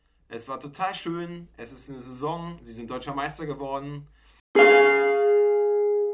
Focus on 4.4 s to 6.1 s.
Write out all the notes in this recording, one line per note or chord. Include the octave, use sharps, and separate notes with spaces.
G#4 F5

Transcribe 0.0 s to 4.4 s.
Es war total schön. Es ist eine Saison. Sie sind deutscher Meister geworden.